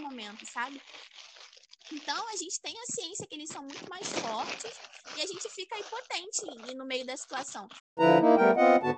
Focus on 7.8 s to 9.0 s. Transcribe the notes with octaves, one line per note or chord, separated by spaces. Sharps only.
D3 F3 E4 B4 A#5
A#3 D#4 E4
G3 A3 B3 A#4 G5
B3 C4 F4 D#5 F#5
G#2 D3 B3 F#4 A5